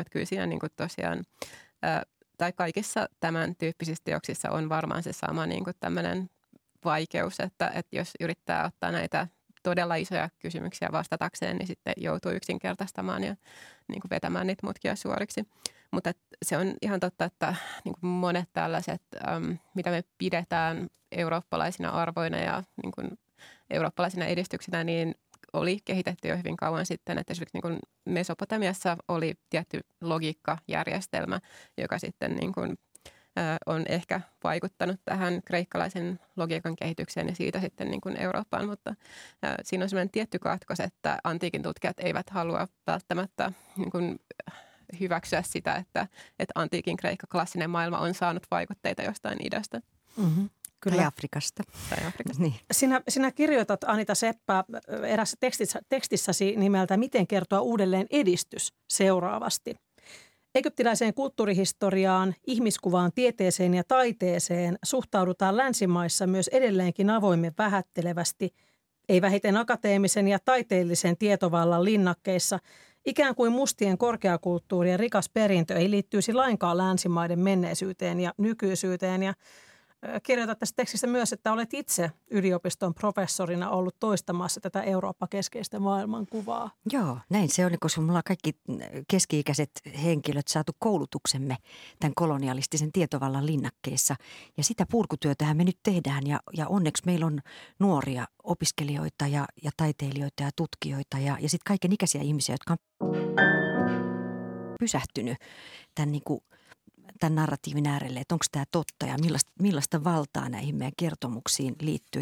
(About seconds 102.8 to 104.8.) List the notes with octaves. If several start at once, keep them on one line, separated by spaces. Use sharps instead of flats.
D#3 F#3 A#3
D#3 F#3 A#3 G6 A6
A#2 F#3 B3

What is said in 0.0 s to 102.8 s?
Että kyllä siinä niin kuin tosiaan, ää, tai kaikissa tämän tyyppisissä teoksissa on varmaan se sama niin kuin tämmöinen vaikeus, että, että jos yrittää ottaa näitä todella isoja kysymyksiä vastatakseen, niin sitten joutuu yksinkertaistamaan ja niin kuin vetämään niitä mutkia suoriksi. Mutta se on ihan totta, että niin kuin monet tällaiset, äm, mitä me pidetään eurooppalaisina arvoina ja niin kuin eurooppalaisina edistyksinä, niin oli kehitetty jo hyvin kauan sitten, että esimerkiksi niin kuin Mesopotamiassa oli tietty logiikkajärjestelmä, joka sitten niin kuin, on ehkä vaikuttanut tähän kreikkalaisen logiikan kehitykseen ja siitä sitten niin kuin Eurooppaan, mutta siinä on sellainen tietty katkos, että antiikin tutkijat eivät halua välttämättä niin kuin hyväksyä sitä, että, että antiikin kreikka klassinen maailma on saanut vaikutteita jostain idästä. Mm-hmm. Kyllä. Tai Afrikasta. Tai Afrikasta. niin. sinä, sinä kirjoitat Anita Seppä erässä tekstissä, tekstissäsi nimeltä Miten kertoa uudelleen edistys seuraavasti. Egyptiläiseen kulttuurihistoriaan, ihmiskuvaan, tieteeseen ja taiteeseen suhtaudutaan länsimaissa myös edelleenkin avoimen vähättelevästi, ei vähiten akateemisen ja taiteellisen tietovallan linnakkeissa, ikään kuin mustien korkeakulttuurien rikas perintö ei liittyisi lainkaan länsimaiden menneisyyteen ja nykyisyyteen. Ja kirjoitat tässä tekstissä myös, että olet itse yliopiston professorina ollut toistamassa tätä Eurooppa-keskeistä maailmankuvaa. Joo, näin se on, koska me ollaan kaikki keski-ikäiset henkilöt saatu koulutuksemme tämän kolonialistisen tietovallan linnakkeessa. Ja sitä purkutyötähän me nyt tehdään ja, ja onneksi meillä on nuoria opiskelijoita ja, ja taiteilijoita ja tutkijoita ja, ja sitten kaiken ikäisiä ihmisiä, jotka on